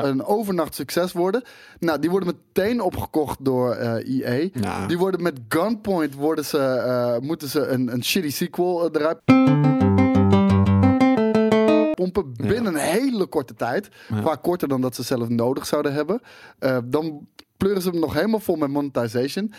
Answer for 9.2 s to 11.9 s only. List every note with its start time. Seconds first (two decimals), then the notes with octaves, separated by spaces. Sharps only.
9.30 C4
9.47 D3
9.64 C4
9.81 G2
9.98 C4
10.15 G2
10.33 G3
10.50 G2
10.66 G2
10.83 C4
11.01 C4
11.17 A3
11.35 A3
11.52 A3
11.68 D#4